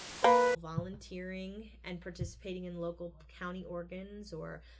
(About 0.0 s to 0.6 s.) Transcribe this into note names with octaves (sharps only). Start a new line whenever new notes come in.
A#3 B4